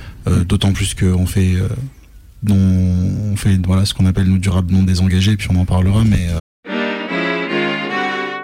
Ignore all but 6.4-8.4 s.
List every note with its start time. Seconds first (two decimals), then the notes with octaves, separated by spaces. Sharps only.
6.67 G3 A#3 D4 D#4
7.08 F3 G#3 C#4 E4
7.49 D#3 G#3 C#4 F4
7.90 D3 G3 C4 F#4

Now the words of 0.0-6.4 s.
D'autant plus qu'on fait on fait voilà ce qu'on appelle nous durable non désengagé puis on en parlera mais